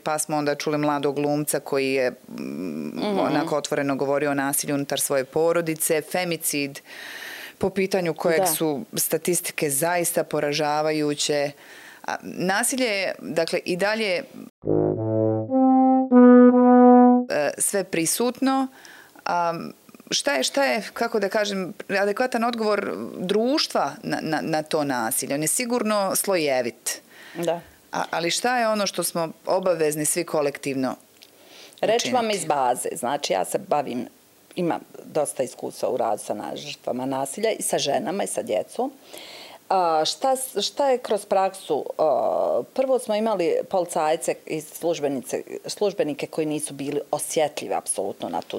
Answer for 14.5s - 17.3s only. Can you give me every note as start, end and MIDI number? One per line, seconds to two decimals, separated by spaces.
14.65 14.91 32
14.96 15.42 45
15.50 16.01 60
16.11 16.47 59
16.51 17.18 59